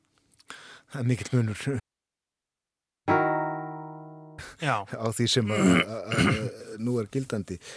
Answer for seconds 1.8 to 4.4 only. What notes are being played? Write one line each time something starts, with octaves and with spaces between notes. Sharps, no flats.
D#3 E4 F#4 A#4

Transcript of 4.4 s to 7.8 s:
Já. á því sem að, að, að nú er gildandi